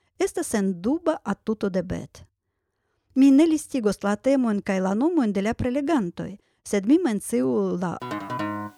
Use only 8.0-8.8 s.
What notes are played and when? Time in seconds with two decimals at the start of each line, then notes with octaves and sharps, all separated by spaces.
8.02 B2
8.11 G#2
8.20 G2
8.30 B2
8.39 G#2